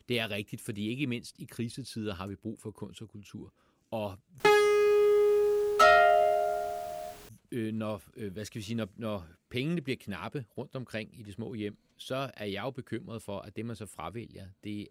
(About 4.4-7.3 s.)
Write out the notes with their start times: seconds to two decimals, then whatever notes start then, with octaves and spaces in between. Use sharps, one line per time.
4.45 G#4
5.79 D#5 F5 E6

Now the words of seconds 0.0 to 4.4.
Det er rigtigt, fordi ikke mindst i krisetider har vi brug for kunst og kultur. Og